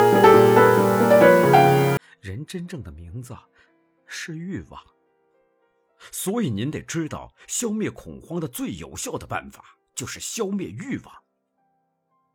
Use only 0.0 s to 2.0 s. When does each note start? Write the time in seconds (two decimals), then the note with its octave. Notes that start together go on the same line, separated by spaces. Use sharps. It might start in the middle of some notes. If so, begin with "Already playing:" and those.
Already playing: A#2 G#4 A#4
0.12 G3 G#4
0.24 G4 A4
0.34 A#2
0.56 A#3 A4 B4
0.77 G3
1.00 A#3
1.10 D5
1.21 F3 B4 C#5
1.43 C#3
1.53 F5 G5
1.64 C#3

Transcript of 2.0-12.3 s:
人真正的名字是欲望。所以您得知道，消灭恐慌的最有效的办法就是消灭欲望。